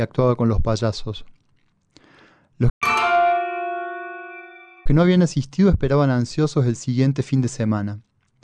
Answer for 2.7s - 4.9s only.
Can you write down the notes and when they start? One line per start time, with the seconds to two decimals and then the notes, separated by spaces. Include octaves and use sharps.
2.83 F#4 A4 D6 E6
2.97 F4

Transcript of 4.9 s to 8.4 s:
que no habían asistido esperaban ansiosos el siguiente fin de semana.